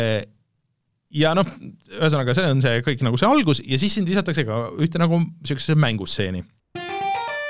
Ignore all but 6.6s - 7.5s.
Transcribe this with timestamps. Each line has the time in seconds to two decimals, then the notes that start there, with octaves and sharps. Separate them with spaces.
6.76 F4
6.89 G4
7.01 G4
7.14 A#4
7.28 D5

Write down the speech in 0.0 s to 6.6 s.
Äh, ja noh, ühesõnaga, see on see kõik nagu see algus ja siis sind visatakse ka ühte nagu niisugusesse mängustseeni,